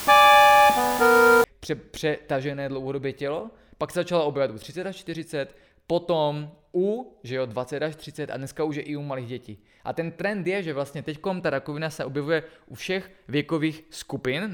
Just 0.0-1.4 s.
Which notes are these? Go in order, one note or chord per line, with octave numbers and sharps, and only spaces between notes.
D5 G#5 D6
B3
B3 A#4